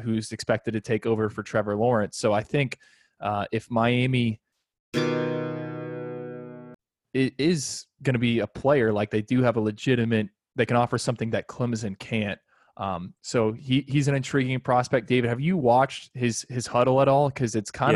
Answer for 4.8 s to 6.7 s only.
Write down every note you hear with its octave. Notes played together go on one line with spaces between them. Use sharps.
B2 D#3 F4 D6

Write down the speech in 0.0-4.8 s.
who's expected to take over for Trevor Lawrence. So I think uh, if Miami